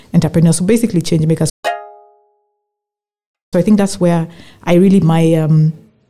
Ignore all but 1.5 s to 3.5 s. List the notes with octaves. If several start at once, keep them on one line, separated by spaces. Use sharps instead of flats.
G#4 D#5 F5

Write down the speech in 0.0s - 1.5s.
entrepreneurs, so basically change makers.